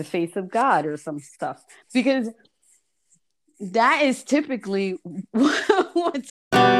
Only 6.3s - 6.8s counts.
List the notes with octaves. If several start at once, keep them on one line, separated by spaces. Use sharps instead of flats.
B2 G3 B3